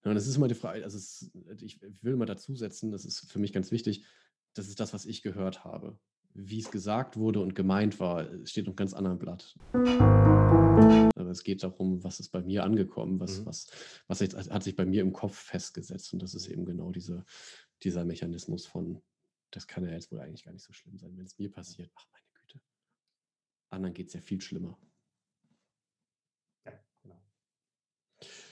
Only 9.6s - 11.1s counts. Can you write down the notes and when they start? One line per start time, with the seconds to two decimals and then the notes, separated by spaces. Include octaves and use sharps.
9.74 B3
9.99 G#1
10.26 G#2
10.51 E3
10.77 A3